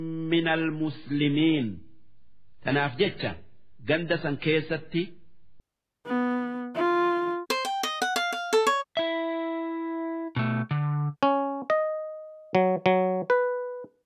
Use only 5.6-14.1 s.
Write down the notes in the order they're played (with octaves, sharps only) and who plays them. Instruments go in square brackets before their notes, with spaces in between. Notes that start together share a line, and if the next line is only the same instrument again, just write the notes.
[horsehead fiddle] B3
F4
[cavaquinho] C5
G5
D#5
F#5
F5
F5
A4
C#5
[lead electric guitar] E4 E5
B2 A3
D3
[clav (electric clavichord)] C#4
D#5
F#3
F#3
B4